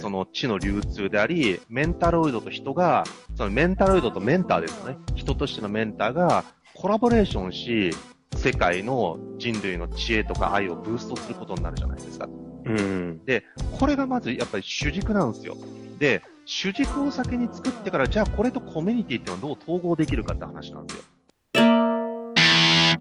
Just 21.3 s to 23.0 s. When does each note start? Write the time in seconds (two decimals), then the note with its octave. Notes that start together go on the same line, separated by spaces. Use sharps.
21.55 A#3 D5 E5
22.37 E2